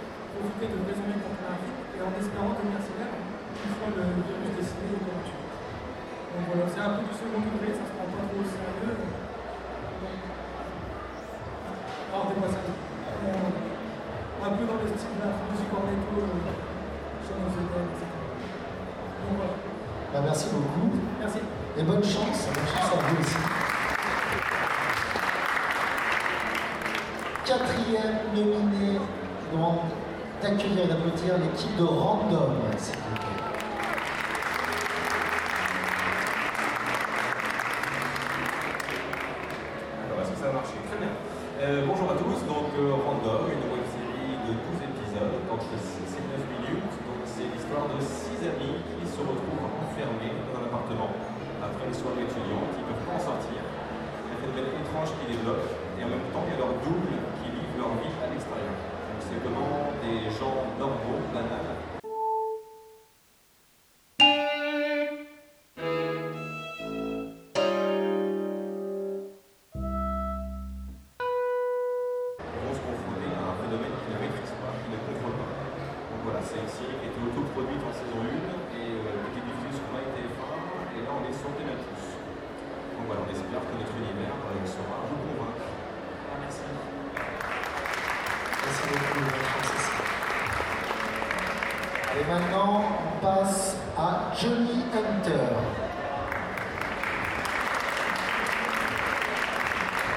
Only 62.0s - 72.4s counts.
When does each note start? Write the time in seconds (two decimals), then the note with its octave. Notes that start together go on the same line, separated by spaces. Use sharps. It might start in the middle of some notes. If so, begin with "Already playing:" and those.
62.04 A4
64.20 D4 G#5 F7
65.77 D#2 E3 G#4
66.33 E5
66.78 A1
67.55 G3 C#4 D#4 F4
69.75 C2 E5
71.20 B4